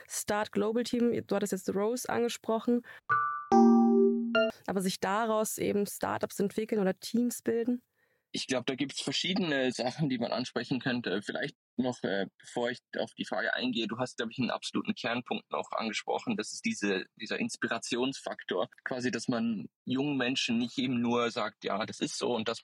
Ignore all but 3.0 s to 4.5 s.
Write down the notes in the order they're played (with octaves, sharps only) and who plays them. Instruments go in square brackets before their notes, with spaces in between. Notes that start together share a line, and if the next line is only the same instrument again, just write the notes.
[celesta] D6 E6 F#6
[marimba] A#3 [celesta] F4 [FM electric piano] G4
[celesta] A4 E5 [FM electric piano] F6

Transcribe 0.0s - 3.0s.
Start Global Team, du hattest jetzt Rose angesprochen,